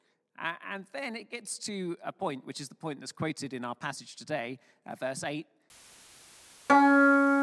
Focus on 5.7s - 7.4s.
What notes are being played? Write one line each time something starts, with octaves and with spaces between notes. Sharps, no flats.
C#4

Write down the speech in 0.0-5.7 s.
And then it gets to a point, which is the point that's quoted in our passage today, uh, verse 8,